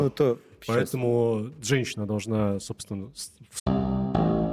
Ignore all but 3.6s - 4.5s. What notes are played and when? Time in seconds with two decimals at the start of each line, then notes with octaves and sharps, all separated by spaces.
3.66 C2
4.14 A1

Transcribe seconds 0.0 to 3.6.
Ну, то сейчас. Поэтому женщина должна, собственно,